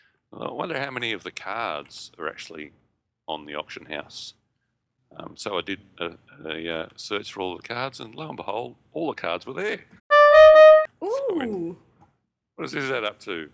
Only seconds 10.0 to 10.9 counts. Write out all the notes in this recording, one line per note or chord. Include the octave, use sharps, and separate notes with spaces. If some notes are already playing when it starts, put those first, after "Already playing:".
D5
D#5
D#5